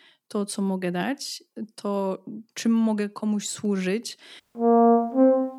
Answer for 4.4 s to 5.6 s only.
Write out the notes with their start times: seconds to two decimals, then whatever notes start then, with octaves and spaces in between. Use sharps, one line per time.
4.58 A#3
5.15 C4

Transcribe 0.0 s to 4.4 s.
to, co mogę dać, to, czym mogę komuś służyć,